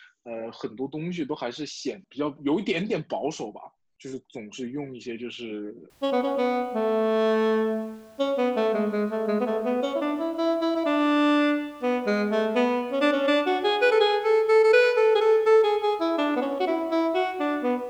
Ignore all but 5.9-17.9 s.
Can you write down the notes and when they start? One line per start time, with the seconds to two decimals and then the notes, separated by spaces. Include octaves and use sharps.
6.02 C#4
6.12 B3
6.23 C#4
6.38 B3
6.75 A3
8.19 C#4
8.38 B3
8.56 A3
8.73 G#3
8.92 G#3
9.10 A3
9.28 G#3
9.40 B3
9.46 A3
9.65 B3
9.82 C#4
9.95 E4
10.01 D4
10.19 E4
10.38 E4
10.61 E4
10.76 E4
10.86 D4
11.82 B3
12.06 G#3
12.31 A3
12.55 B3
12.91 C#4
13.01 D4
13.12 C#4
13.27 D4
13.46 F#4
13.64 G#4
13.81 B4
13.91 A4
14.00 G#4
14.24 A4
14.49 A4
14.64 A4
14.73 B4
14.97 A4
15.15 G#4
15.21 A4
15.46 A4
15.63 G#4
15.82 G#4
16.00 E4
16.18 D4
16.36 B3
16.42 C#4
16.60 F#4
16.67 E4
16.91 E4
17.14 F#4
17.39 D4
17.63 B3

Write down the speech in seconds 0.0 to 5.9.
呃，很多东西都还是显比较有一点点保守吧，就是总是用一些就是